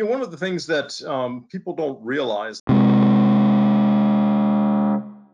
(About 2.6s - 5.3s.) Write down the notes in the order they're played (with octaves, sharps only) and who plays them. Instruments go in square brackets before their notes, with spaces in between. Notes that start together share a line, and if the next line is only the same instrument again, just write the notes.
[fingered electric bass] C3 G#3